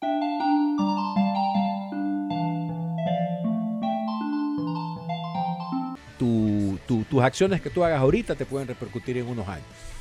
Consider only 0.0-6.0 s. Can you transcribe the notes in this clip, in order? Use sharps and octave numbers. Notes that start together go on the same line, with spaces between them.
D4 E5 G5
F5 A5
D4 G5 A#5
G3 A#5 D6
A#5
A5 C6
G3 F5 A5
G5 A#5
G3 F5 A5
D4
E3 F5 A5
E3
E5
F3 D5 F5
A3
A3 E5 G5
A5 C6
D4
A5 C6
E3 C6
A#5
A5 C6
E3
F5 A5
C6
F3 G5 A#5
A5 C6
C4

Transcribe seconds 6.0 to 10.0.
tu- tu- tus acciones que tú hagas ahorita te pueden repercutir en unos años